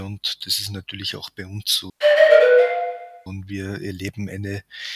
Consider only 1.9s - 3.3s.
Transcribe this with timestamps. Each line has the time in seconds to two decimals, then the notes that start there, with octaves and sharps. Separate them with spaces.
2.01 D5
2.15 D#5
2.30 A#4
2.40 B4
2.58 F5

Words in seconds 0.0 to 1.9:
Und das ist natürlich auch bei uns so.